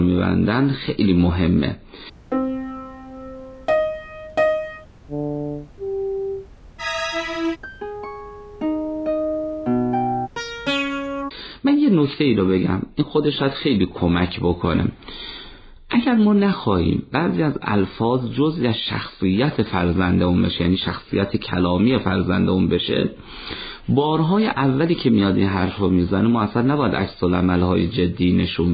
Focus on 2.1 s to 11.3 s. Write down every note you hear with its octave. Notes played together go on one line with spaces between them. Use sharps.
C4
D#5
D#5
D3
G4
E5 A#5 D#6 G#6 B6
E4
G6
G#4
C#6
D#4
D#5
B2
G5
A#4
C#4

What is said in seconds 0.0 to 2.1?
میبندن خیلی مهمه.